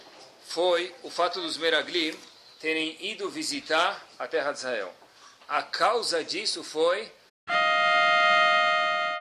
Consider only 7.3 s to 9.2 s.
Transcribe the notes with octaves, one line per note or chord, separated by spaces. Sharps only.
D#5 F5